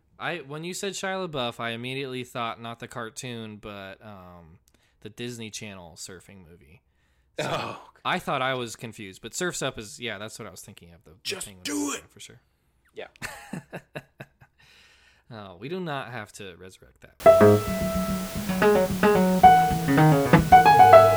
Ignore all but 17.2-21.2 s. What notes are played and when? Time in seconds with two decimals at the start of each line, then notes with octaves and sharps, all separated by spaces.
17.25 F#2 E5
17.40 G#2
17.67 F#3
17.81 F#3
17.94 F#3
18.08 F#3
18.35 G#3
18.49 F#3
18.62 G#3
18.75 F#3
18.90 F#3
19.03 G#3
19.15 F#3
19.43 E3 F#5
19.70 E3
19.88 C#3
19.97 D#3
20.12 C#3
20.25 B2
20.33 E3
20.38 D#3
20.52 E3 F#5
20.66 G#5
20.79 G#2 F#5
20.93 E5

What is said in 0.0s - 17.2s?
I when you said Shia LaBeouf, I immediately thought not the cartoon, but um, the Disney Channel surfing movie. oh, I thought I was confused, but Surfs Up is yeah, that's what I was thinking of. The, Just penguin do it! for sure. yeah. Oh, we do not have to resurrect that.